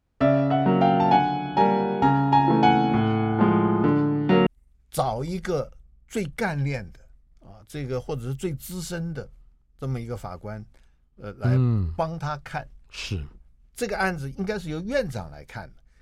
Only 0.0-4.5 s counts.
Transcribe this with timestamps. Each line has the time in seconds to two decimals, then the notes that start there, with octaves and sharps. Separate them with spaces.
0.20 C#3 D5 E5
0.50 E5 F#5
0.66 F#3 A#3
0.81 F5 G5
1.00 A5
1.11 D3 F#5 G#5
1.57 G3 A#3 G#5 A#5
2.02 C#3 G#5 A#5
2.32 G#5 A#5
2.48 E3 A3
2.63 F#5 G#5
2.94 A2
3.39 F3 G#3
3.84 D3
4.29 F#3 A#3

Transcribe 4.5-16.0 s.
找一个最干练的啊，啊，这个或者是最资深的这么一个法官，呃，来帮他看。是这个案子应该是由院长来看的，